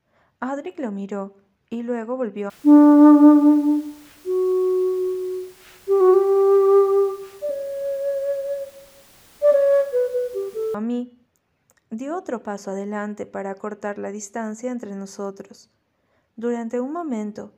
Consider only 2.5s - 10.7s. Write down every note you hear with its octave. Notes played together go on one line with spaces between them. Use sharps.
D4
F#4
G4
F#4
G4
D5
C#5
D5
C#5
B4
B4
G4
A4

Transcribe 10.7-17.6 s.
a mí. Dio otro paso adelante para cortar la distancia entre nosotros. Durante un momento